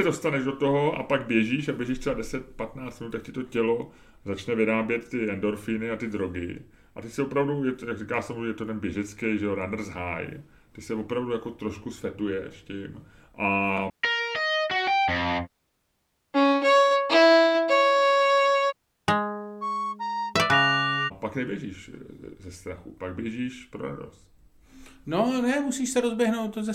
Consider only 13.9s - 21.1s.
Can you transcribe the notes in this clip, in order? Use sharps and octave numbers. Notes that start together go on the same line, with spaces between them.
A#4
D#5
F#4
G5
F2
C#4
C#5
E4
C#5
G#3
C#6
A#5
B4 D5 E5
C#3 D6 F#6 A#6 F7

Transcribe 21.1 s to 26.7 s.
pak neběžíš ze strachu, pak běžíš pro radost. No ne, musíš se rozběhnout ze